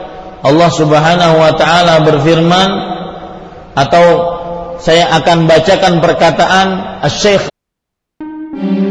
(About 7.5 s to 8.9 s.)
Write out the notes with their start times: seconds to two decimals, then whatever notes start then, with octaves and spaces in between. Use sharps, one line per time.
8.20 D#4
8.53 F#3 G3 C#4 G4